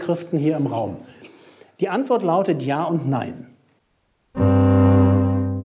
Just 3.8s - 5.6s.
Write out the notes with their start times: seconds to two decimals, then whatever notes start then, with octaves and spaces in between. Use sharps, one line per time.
4.37 G2 C4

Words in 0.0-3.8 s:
Christen hier im Raum. Die Antwort lautet Ja und Nein.